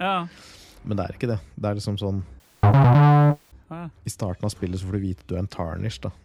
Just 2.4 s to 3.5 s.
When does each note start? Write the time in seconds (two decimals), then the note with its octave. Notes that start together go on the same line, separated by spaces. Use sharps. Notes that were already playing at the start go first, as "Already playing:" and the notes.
2.63 G#2
2.74 C#3
2.84 B2
2.95 D3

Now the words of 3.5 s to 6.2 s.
Ja. I starten av spillet så får du vite at du er en tarnish, da.